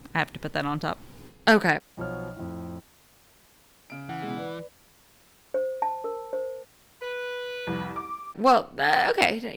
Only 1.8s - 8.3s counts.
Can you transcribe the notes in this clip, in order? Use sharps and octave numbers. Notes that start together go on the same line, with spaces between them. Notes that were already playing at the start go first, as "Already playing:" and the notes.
B1 B2 F3 C#5 F6
F2 A2
C#3 D7
E3 F#5
B2 G#3
B4 D5
C5
A5
A#4
C5
B4
C2 F2
D6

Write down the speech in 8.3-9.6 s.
Well, uh, okay.